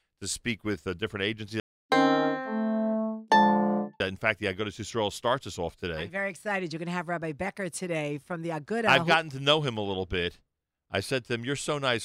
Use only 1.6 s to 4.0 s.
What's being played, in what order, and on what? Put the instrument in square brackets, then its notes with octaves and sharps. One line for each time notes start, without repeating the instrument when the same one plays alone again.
[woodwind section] D#3 C#4 [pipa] C4
[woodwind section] A3
[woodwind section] D3 F3 G#3 [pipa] A5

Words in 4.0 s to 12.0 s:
In fact, the Agudas Yisrael starts us off today. I'm very excited. You're going to have Rabbi Becker today from the Aguda. I've gotten to know him a little bit. I said to him, "You're so nice.